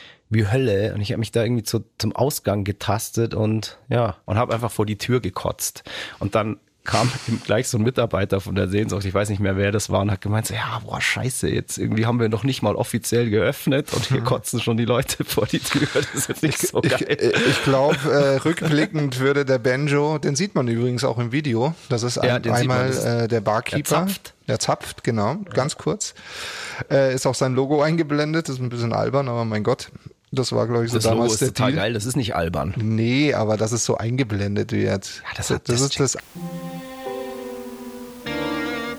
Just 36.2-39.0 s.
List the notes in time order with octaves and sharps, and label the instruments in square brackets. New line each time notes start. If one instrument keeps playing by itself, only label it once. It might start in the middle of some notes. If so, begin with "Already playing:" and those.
[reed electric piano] E3 F3 [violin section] C4
[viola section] A#3 B3 [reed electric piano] G4 B4
[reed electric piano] D2 [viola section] D#3 C#4 E4 [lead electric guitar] A#3 [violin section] D4 B4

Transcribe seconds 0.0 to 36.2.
wie Hölle und ich habe mich da irgendwie zu, zum Ausgang getastet und ja, und habe einfach vor die Tür gekotzt. Und dann kam gleich so ein Mitarbeiter von der Sehnsucht, ich weiß nicht mehr, wer das war, und hat gemeint, so, ja, boah, scheiße, jetzt irgendwie haben wir noch nicht mal offiziell geöffnet und hier kotzen schon die Leute vor die Tür. Das ist jetzt nicht so Ich, geil. äh, ich glaube, äh, rückblickend würde der Banjo, den sieht man übrigens auch im Video, das ist Ja, ein, den sieht man, einmal das- äh, der Barkeeper. Der zapft. Der zapft, genau, ganz kurz. Äh, ist auch sein Logo eingeblendet, ist ein bisschen albern, aber mein Gott, das war, glaube ich, so Das Logo damals ist der total Deal. geil, das ist nicht albern. Nee, aber dass es so eingeblendet wird. Ja, das hat- das ist das.